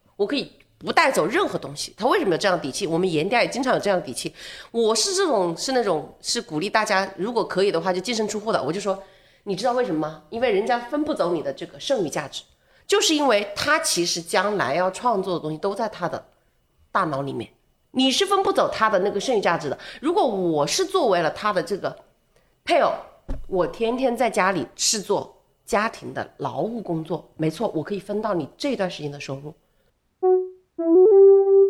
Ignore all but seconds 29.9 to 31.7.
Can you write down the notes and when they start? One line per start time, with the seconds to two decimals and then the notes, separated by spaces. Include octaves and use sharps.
30.22 F#4
30.78 E4
30.95 F#4
31.05 A4
31.11 G4
31.45 G4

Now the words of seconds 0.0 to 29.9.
我可以不带走任何东西。他为什么有这样的底气？我们严家也经常有这样的底气。我是这种是那种是鼓励大家，如果可以的话就净身出户的。我就说，你知道为什么吗？因为人家分不走你的这个剩余价值，就是因为他其实将来要创作的东西都在他的大脑里面。你是分不走他的那个剩余价值的。如果我是作为了他的这个配偶，我天天在家里是做家庭的劳务工作，没错，我可以分到你这段时间的收入。